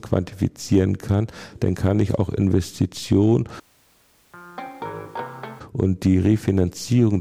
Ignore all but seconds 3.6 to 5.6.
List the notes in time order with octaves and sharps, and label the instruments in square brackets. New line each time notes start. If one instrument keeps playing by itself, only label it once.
[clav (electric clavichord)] F3
[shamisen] C4 C#4
[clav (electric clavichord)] G#1 E3 [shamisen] A#4
[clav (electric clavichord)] C3 A#3 [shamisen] E3 B4 A#5
[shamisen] A3